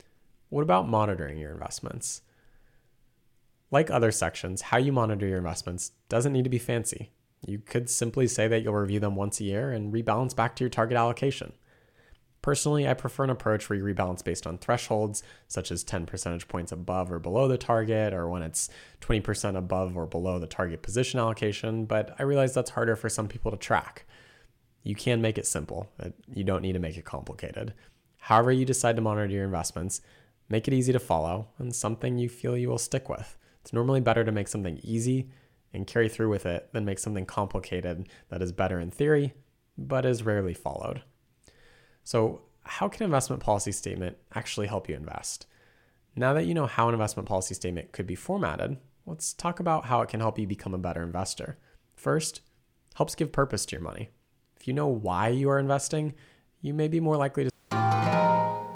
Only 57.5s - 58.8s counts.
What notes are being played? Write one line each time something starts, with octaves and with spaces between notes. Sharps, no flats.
A2 F4 G4
A4 B4
F3 G#3 B4
G#4 A#4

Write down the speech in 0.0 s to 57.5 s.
What about monitoring your investments? Like other sections, how you monitor your investments doesn't need to be fancy. You could simply say that you'll review them once a year and rebalance back to your target allocation. Personally, I prefer an approach where you rebalance based on thresholds, such as 10 percentage points above or below the target, or when it's 20% above or below the target position allocation, but I realize that's harder for some people to track. You can make it simple, uh, you don't need to make it complicated. However, you decide to monitor your investments, make it easy to follow and something you feel you will stick with. It's normally better to make something easy and carry through with it than make something complicated that is better in theory, but is rarely followed. So, how can investment policy statement actually help you invest? Now that you know how an investment policy statement could be formatted, let's talk about how it can help you become a better investor. First, helps give purpose to your money. If you know why you are investing, you may be more likely to